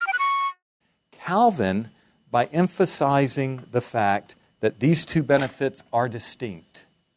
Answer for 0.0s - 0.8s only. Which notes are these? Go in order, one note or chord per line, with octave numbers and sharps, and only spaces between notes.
F6
G5
F#6
C#6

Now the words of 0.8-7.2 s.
Calvin, by emphasizing the fact that these two benefits are distinct,